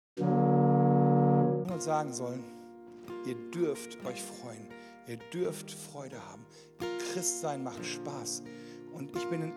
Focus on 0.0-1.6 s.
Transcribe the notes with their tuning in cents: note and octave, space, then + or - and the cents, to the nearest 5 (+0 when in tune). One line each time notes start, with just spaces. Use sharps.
D3 -30 F#3 -20 A#3 +35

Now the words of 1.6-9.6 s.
nur sagen sollen, ihr dürft euch freuen. Ihr dürft Freude haben. Christsein macht Spaß. Und ich bin ein